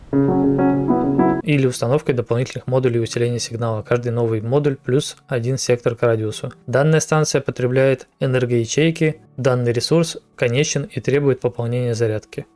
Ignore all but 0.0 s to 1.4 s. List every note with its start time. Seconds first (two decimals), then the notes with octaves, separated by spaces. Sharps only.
0.13 C#3
0.28 F#3 C#4
0.44 C#3
0.58 F#3 C#4
0.73 C#3
0.88 F#3 B3 E4
1.03 C#3
1.18 F#3 B3 E4